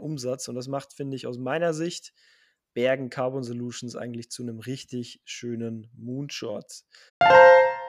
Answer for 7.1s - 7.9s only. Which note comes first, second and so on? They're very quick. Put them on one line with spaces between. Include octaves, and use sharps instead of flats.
F5 A5 C5 A#5